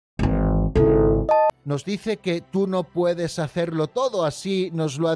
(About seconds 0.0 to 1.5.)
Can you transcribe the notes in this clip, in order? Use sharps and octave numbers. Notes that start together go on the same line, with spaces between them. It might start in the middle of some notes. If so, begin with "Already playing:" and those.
G#1 E3
G#1 C#3 E4 A4
D#5 A5